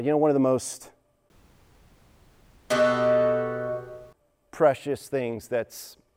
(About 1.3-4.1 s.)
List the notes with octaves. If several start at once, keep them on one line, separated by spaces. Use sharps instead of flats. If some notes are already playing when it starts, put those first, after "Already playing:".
B2 F#4 G4 A4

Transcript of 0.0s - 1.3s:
You know, one of the most